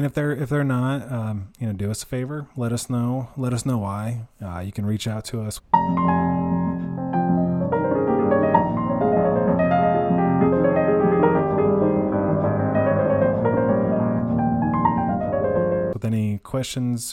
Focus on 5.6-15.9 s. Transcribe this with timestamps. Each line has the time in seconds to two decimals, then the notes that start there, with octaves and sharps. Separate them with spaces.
5.73 F1 A#5
5.88 F2
5.97 C6
6.04 F1 G#5
6.20 C3
6.36 F1
6.51 F2
6.67 F2
6.83 C3
6.97 C4
7.13 F3 G5
7.29 F2
7.37 D#5
7.45 C3
7.60 G2 C#5
7.72 D#3 A#4
7.84 C5
7.91 C#4 G#4
8.07 A#3 G4
8.19 G2 G#4
8.31 C#5
8.38 D#3 D#5
8.54 A#1 A#5
8.69 A#2
8.77 C6
8.85 C4 C#5
9.01 G#3 F5
9.12 A#1 D#5
9.25 C#5
9.32 A#2 C5
9.47 F2 C#5
9.59 C3 D#5
9.71 F5
9.78 G#3 D#5
9.94 F3 G#4
10.10 F2
10.18 G4
10.26 C3
10.41 F2 G#4
10.52 D#3 C5
10.64 C#5
10.72 C4 D#5
10.87 G#3 G#4
11.00 F2 G4
11.12 G#4
11.19 D#3 A#4
11.34 G#1 G4
11.50 G2
11.58 G#4
11.66 G3
11.81 D#3 C5
11.97 G#1
12.12 G2
12.28 G#1
12.44 G#2
12.59 C4
12.75 G3 D#5
12.86 G#1 C#5
12.99 C5
13.06 G#2 C#5
13.21 A#1 C5
13.33 A#2 C5
13.45 A#4
13.53 C#4 C5
13.68 G3 C#5
13.84 A#1
13.92 D#5
14.00 A#2
14.15 F1
14.31 D#2
14.39 G5
14.46 F1
14.62 D#3 G#5
14.74 F1 C6
14.85 A#5
14.93 D#2 G5
15.08 G1 F5
15.20 G2 D#5
15.33 C#5
15.40 G#3 C5
15.55 F3 C5
15.71 C5